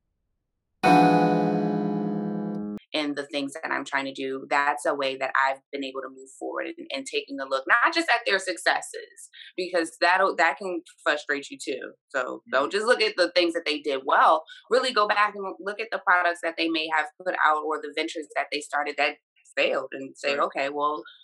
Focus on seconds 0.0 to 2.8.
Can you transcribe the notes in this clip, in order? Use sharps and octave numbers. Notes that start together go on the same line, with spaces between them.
G#2 E3 F3 B3 D4 F#4 E5 D#7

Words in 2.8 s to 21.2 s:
in the things that I'm trying to do. That's a way that I've been able to move forward and, and taking a look not just at their successes because that that can frustrate you too. So mm-hmm. don't just look at the things that they did well. Really go back and look at the products that they may have put out or the ventures that they started that failed and say, okay, well,